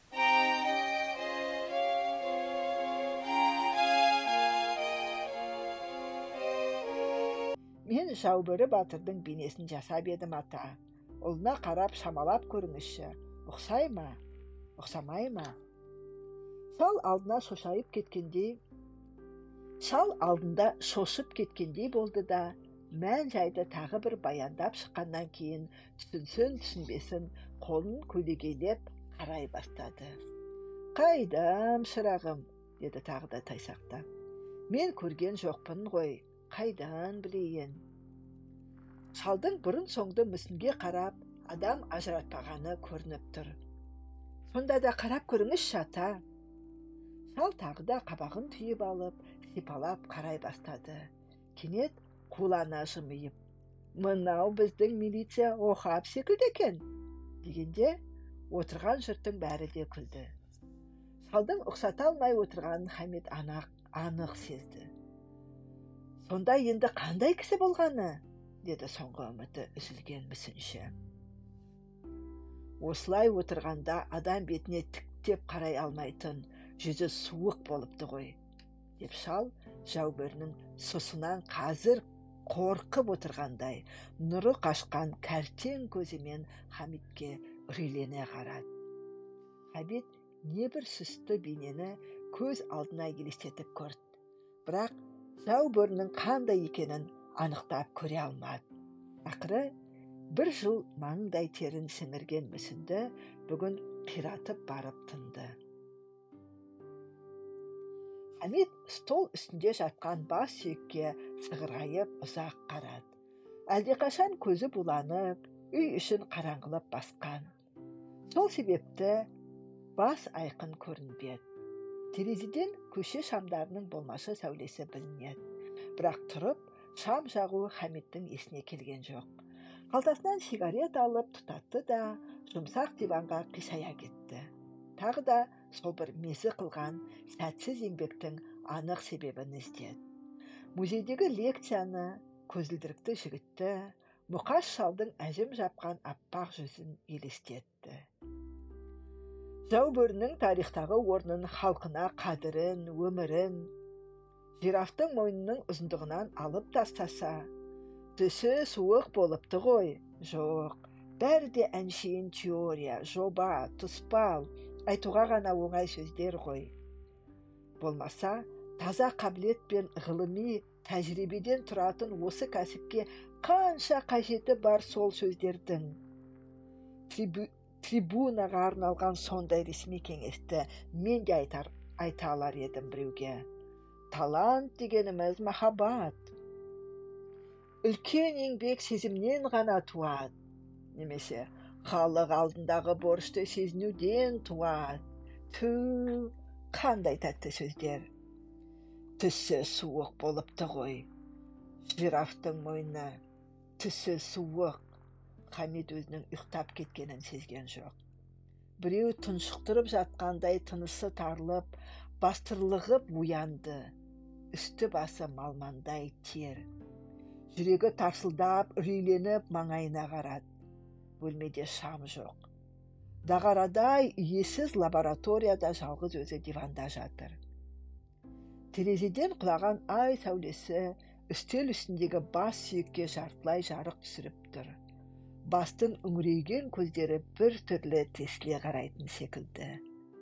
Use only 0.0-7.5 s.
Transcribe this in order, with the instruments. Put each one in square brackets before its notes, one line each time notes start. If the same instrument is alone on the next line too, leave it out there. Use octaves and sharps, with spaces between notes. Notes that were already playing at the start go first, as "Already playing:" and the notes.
[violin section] C4 D#4 G4 G5 A#5
C#4 G4 D#5 G5
C#4 F4 G#4 C5 D#5
C#4 G4 C#5 F5
C4 F4 G#4 C#5 F5
C4 F4 G#4
C#4 F4 G#4 G5 A#5
C#4 G#4 F5 G#5
A#3 F4 G#4 F5 G#5
A#3 F4 G#4 D#5 G5
A#3 F4 G#4 C#5 F5
C4 F4 G#4
C4 G4 C5 D#5
C#4 F4 G#4 A#4 C#5